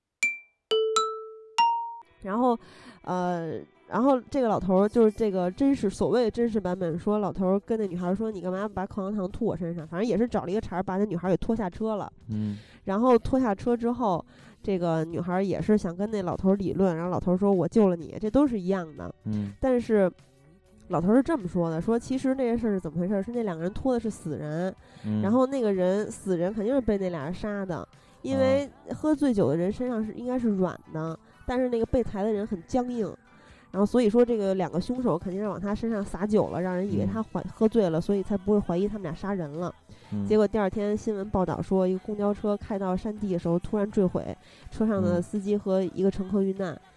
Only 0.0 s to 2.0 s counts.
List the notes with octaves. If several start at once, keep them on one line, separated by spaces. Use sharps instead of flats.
D7
A4
E6
A#5